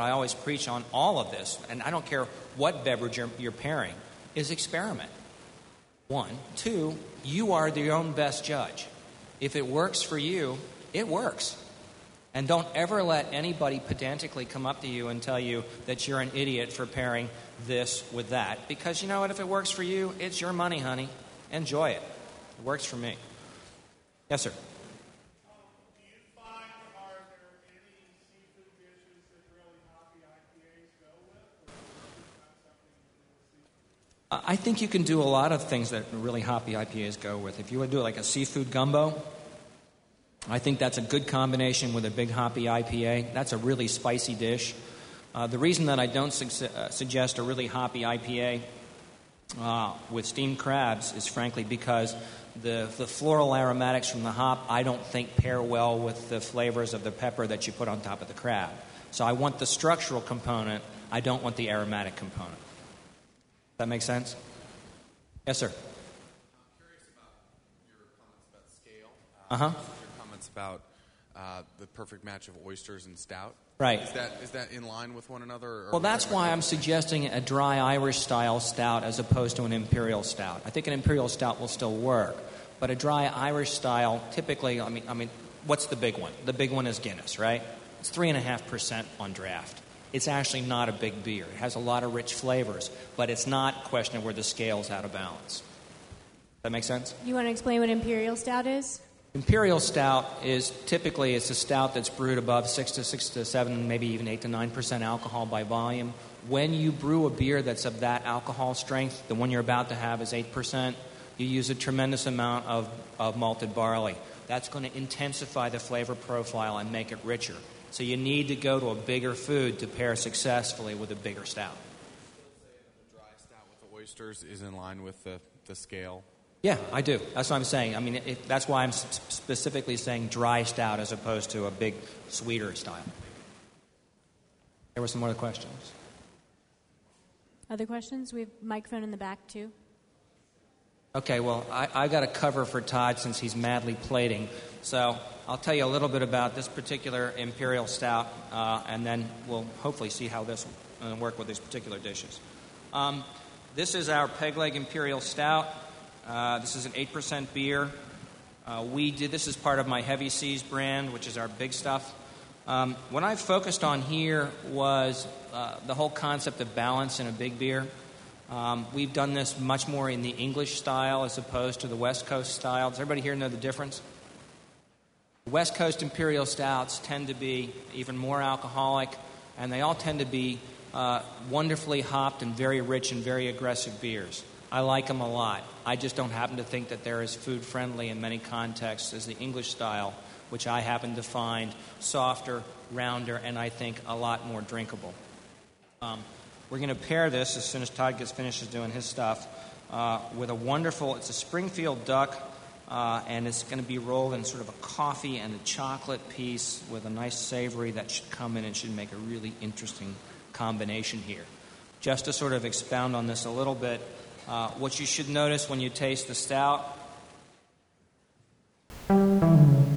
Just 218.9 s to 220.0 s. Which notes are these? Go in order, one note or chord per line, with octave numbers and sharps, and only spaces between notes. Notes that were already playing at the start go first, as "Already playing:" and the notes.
G3
E3
D3
C#3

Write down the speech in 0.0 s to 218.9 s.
I always preach on all of this, and I don't care what beverage you're, you're pairing, is experiment. One, two, you are your own best judge. If it works for you, it works. And don't ever let anybody pedantically come up to you and tell you that you're an idiot for pairing this with that. Because you know what? If it works for you, it's your money, honey. Enjoy it. It works for me. Yes, sir. I think you can do a lot of things that really hoppy IPAs go with. If you would do like a seafood gumbo, I think that's a good combination with a big hoppy IPA. That's a really spicy dish. Uh, the reason that I don't su- uh, suggest a really hoppy IPA uh, with steamed crabs is frankly because the, the floral aromatics from the hop I don't think pair well with the flavors of the pepper that you put on top of the crab. So I want the structural component, I don't want the aromatic component. That make sense? Yes, sir. I'm curious about your comments about scale. Uh huh. Your comments about uh, the perfect match of oysters and stout. Right. Is that is that in line with one another? well, that's why I'm suggesting a dry Irish style stout as opposed to an imperial stout. I think an imperial stout will still work, but a dry Irish style, typically, I mean, I mean, what's the big one? The big one is Guinness, right? It's three and a half percent on draft. It's actually not a big beer. It has a lot of rich flavors, but it's not a question of where the scale's out of balance. That makes sense? You want to explain what imperial stout is? Imperial stout is typically it's a stout that's brewed above six to six to seven, maybe even eight to nine percent alcohol by volume. When you brew a beer that's of that alcohol strength, the one you're about to have is eight percent. You use a tremendous amount of, of malted barley. That's going to intensify the flavor profile and make it richer. So you need to go to a bigger food to pair successfully with a bigger stout. The dry stout with the oysters is in line with the, the scale. Yeah, I do. That's what I'm saying. I mean, it, that's why I'm specifically saying dry stout as opposed to a big sweeter style. There were some other questions. Other questions? We have microphone in the back too. Okay, well, I, I got a cover for Todd since he's madly plating. So I'll tell you a little bit about this particular imperial stout, uh, and then we'll hopefully see how this will uh, work with these particular dishes. Um, this is our peg leg imperial stout. Uh, this is an 8% beer. Uh, we did this as part of my Heavy Seas brand, which is our big stuff. Um, what I focused on here was uh, the whole concept of balance in a big beer. Um, we've done this much more in the English style as opposed to the West Coast style. Does everybody here know the difference? West Coast Imperial Stouts tend to be even more alcoholic, and they all tend to be uh, wonderfully hopped and very rich and very aggressive beers. I like them a lot. I just don't happen to think that they're as food friendly in many contexts as the English style, which I happen to find softer, rounder, and I think a lot more drinkable. Um, we're going to pair this as soon as Todd gets finished doing his stuff uh, with a wonderful, it's a Springfield duck, uh, and it's going to be rolled in sort of a coffee and a chocolate piece with a nice savory that should come in and should make a really interesting combination here. Just to sort of expound on this a little bit, uh, what you should notice when you taste the stout.